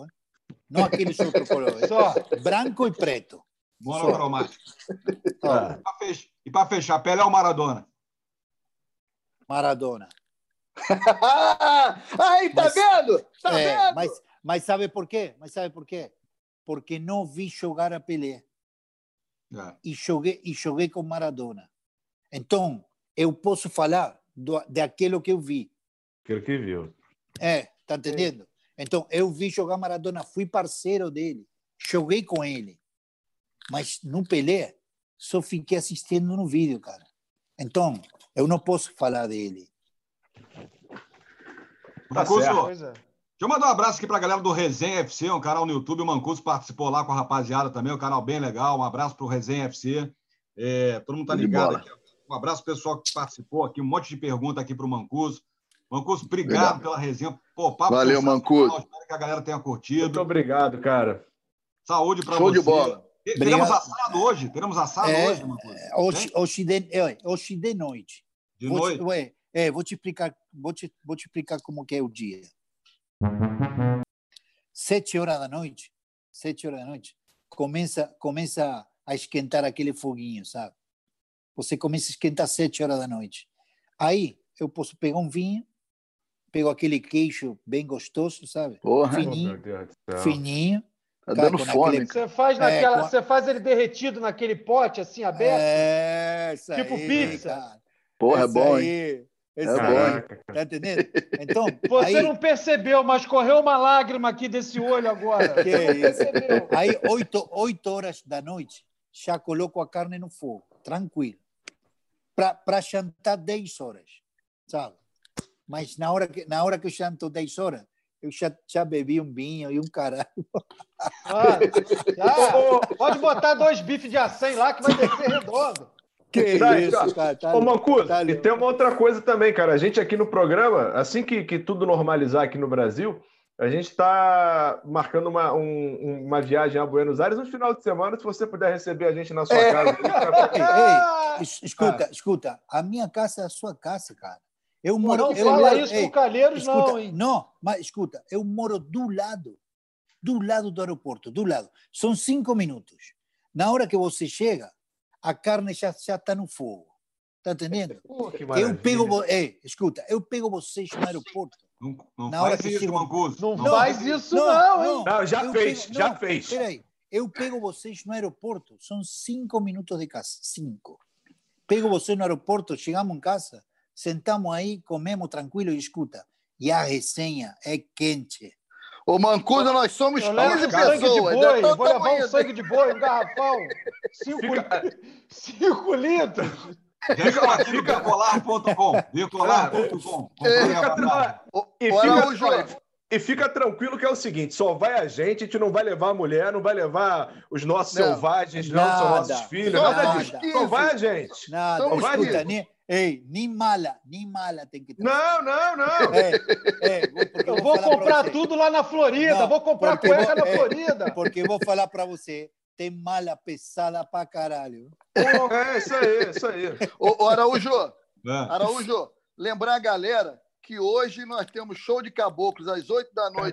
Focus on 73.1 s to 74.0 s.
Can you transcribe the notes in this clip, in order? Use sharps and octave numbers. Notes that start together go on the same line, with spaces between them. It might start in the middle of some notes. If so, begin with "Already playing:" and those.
G#2
A2
C#3
B2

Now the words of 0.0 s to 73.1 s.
¿eh? No aqueles outros colores. Só branco e preto. Monocromático. Ah. E para fechar, Pelé ou Maradona? Maradona. Aí, tá mas, vendo? Tá é, vendo? Mas, mas sabe por quê? Mas sabe por quê? Porque não vi jogar a Pelé. É. E, joguei, e joguei com Maradona. Então, eu posso falar do, daquilo que eu vi. Aquilo que viu. É, tá entendendo? Então, eu vi jogar Maradona, fui parceiro dele, joguei com ele. Mas no Pelé, só fiquei assistindo no vídeo, cara. Então, eu não posso falar dele. Tá Deixa eu mandar um abraço aqui para a galera do Resenha FC, um canal no YouTube. O Mancuso participou lá com a rapaziada também, um canal bem legal. Um abraço para o Resenha FC. É, todo mundo tá ligado aqui. Um abraço pessoal que participou aqui, um monte de pergunta aqui para o Mancuso. Mancuso, obrigado pela resenha. Pô, papo Valeu, Mancuso. Espero que a galera tenha curtido. Muito obrigado, cara. Saúde para você. Show de bola. Teremos assado hoje? Teremos assado é, hoje, hoje, hoje, de, hoje de noite. De vou noite? Te, é, vou te explicar, vou te, vou te explicar como que é o dia.